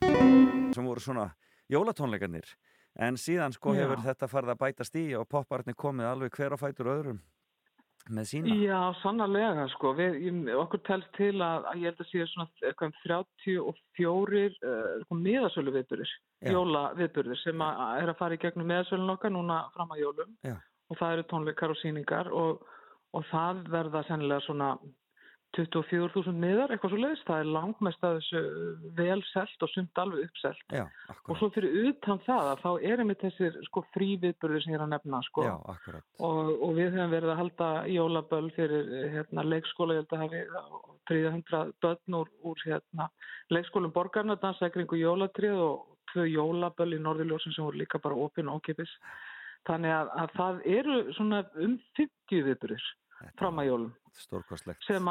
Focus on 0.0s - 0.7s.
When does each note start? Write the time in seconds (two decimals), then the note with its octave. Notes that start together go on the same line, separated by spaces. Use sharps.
0.02 F#4
0.08 D4
0.14 B4
0.20 C4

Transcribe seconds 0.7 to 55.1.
sem voru svona jólatónleikanir. En síðan sko Já. hefur þetta farið að bætast í og popparnir komið alveg hver á fætur öðrum með sína. Já, sannarlega, sko. Við, okkur telst til að, að ég held að sé svona eitthvað um 34 uh, sko, miðasölu viðbyrðir, Já. jóla viðbyrðir sem að, að er að fara í gegnum miðasölun okkar núna fram að jólum Já. og það eru tónleikar og síningar og, og það verða sennilega svona 24.000 miðar, eitthvað svo leiðist. Það er langmest að þessu vel selt og sumt alveg uppselt. Já, Og svo fyrir utan það að þá er einmitt þessir sko fríviðbyrðir sem ég er að nefna, sko. Já, og, og við höfum verið að halda jólaböll fyrir hérna, leikskóla, ég held að hafi 300 börn úr, úr hérna, leikskólum borgarna, dansa kringu jólatrið og tvö jólaböll í Norðurljósin sem voru líka bara opinn og ókipis. Þannig að, að það eru svona um 50 viðbyrðir fram að jólum sem